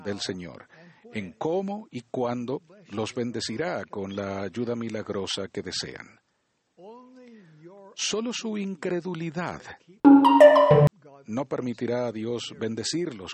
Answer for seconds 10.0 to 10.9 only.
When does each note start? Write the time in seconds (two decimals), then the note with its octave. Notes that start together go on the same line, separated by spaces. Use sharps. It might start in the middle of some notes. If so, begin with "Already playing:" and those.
10.05 C#4
10.25 A#5
10.40 D5
10.56 B5
10.71 D3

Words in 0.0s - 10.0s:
del Señor, en cómo y cuándo los bendecirá con la ayuda milagrosa que desean. Solo su incredulidad